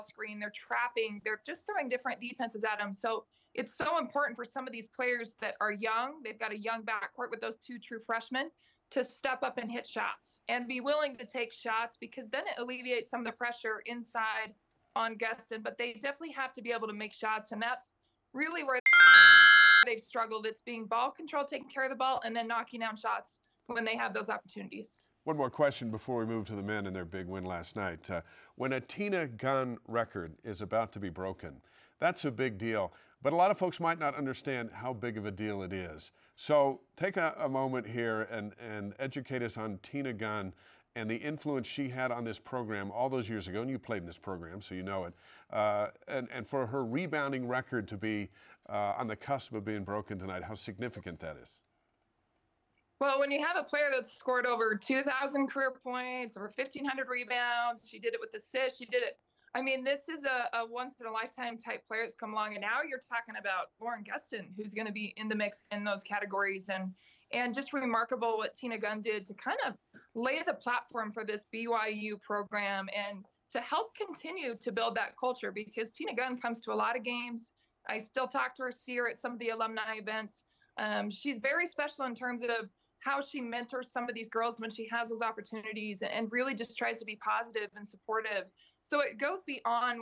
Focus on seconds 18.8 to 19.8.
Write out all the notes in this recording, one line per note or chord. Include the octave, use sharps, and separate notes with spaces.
C7
F6
G6
E6
G#6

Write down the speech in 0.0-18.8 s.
screen, they're trapping, they're just throwing different defenses at them. So it's so important for some of these players that are young, they've got a young backcourt with those two true freshmen to step up and hit shots and be willing to take shots because then it alleviates some of the pressure inside on Gustin. But they definitely have to be able to make shots. And that's really where